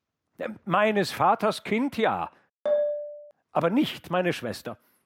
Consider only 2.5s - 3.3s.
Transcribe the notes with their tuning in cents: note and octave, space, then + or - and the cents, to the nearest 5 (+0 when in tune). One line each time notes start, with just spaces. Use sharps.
D5 +10